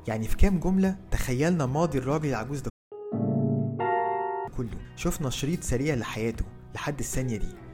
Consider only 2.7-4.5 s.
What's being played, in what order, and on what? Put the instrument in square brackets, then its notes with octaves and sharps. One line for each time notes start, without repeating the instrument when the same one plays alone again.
[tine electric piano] G#4
A2 C#3 G3 A3 A#3
F#4 G4 A#4 F5 A5 A#5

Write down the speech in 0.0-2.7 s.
يعني في كام جملة تخيلنا ماضي الراجل العجوز ده